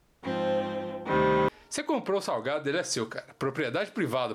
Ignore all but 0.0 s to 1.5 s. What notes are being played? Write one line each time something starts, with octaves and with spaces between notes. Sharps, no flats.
G#2 F3 C4
D2 C3 D#3 G3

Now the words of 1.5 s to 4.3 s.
Você comprou o salgado, ele é seu, cara. Propriedade privada,